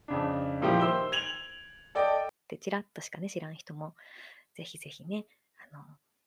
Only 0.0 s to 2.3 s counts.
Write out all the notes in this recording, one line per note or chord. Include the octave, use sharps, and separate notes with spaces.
F2 C#3 D4
A#2 F3 G3 E4 G4
D#3 C5 E6 G7
G#6 F7 F#7
A4 D5 D#5 G5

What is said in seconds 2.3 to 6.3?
てちらっとしかね知らん人も、ぜひぜひね、あの、